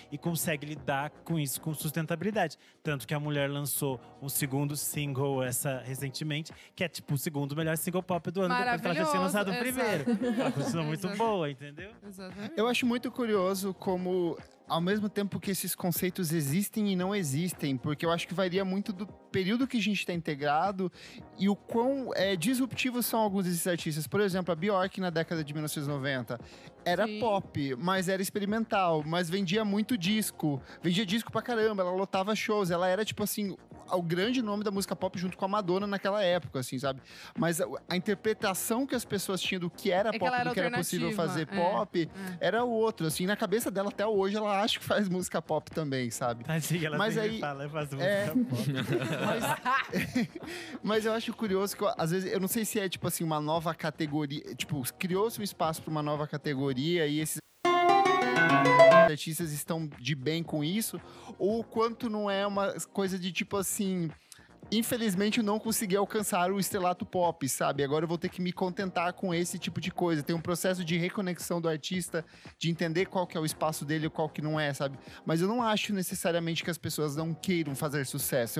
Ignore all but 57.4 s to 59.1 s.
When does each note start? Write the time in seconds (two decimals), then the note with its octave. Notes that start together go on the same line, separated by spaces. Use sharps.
57.65 F4
57.89 G4
58.05 F#4
58.22 B3
58.36 E3
58.49 C#3
58.65 B4
58.79 E5
58.91 F3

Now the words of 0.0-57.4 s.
e consegue lidar com isso com sustentabilidade. Tanto que a mulher lançou um segundo single essa recentemente, que é tipo o segundo melhor single pop do ano, depois que ela já tinha lançado o primeiro. Ela continua muito boa, entendeu? Exatamente. Eu acho muito curioso como, ao mesmo tempo que esses conceitos existem e não existem, porque eu acho que varia muito do período que a gente está integrado e o quão é, disruptivos são alguns desses artistas. Por exemplo, a Bjork na década de 1990 era Sim. pop, mas era experimental, mas vendia muito disco, vendia disco pra caramba, ela lotava shows, ela era tipo assim, o grande nome da música pop junto com a Madonna naquela época, assim, sabe? Mas a, a interpretação que as pessoas tinham do que era É pop, era do que era possível fazer é, pop, era outro, assim, na cabeça dela até hoje ela acha que faz música pop também, sabe? Tadinha, ela Mas aí- fala, faz é. música pop. Mas, mas eu acho curioso que, às vezes, eu não sei se é, tipo assim, uma nova categoria. Tipo, criou-se um espaço para uma nova categoria e esses